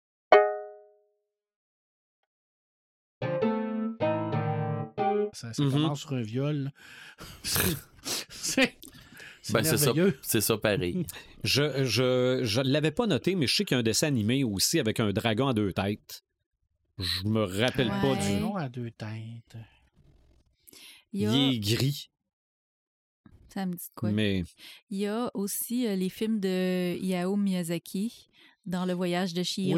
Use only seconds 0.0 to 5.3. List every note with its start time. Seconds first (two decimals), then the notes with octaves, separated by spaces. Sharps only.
0.32 G#4 D#5 F#5
3.22 D3 F3 C#4
3.42 A3 B3 A4
4.00 A2 E3 D#4
4.32 A2 D3 D#3
4.98 G#3 G4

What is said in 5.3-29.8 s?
Ça, ça Mhm. commence sur un viol. c'est, Ben, c'est ça, merveilleux. c'est ça pareil. Je je, je l'avais pas noté, mais je sais qu'il y a un dessin animé aussi avec un dragon à deux têtes. Je me rappelle pas du. Non, à deux têtes. Il y a, Il est gris, ça me dit quoi? mais Il y a aussi euh, les films de Hayao Miyazaki dans Le Voyage de Chihiro.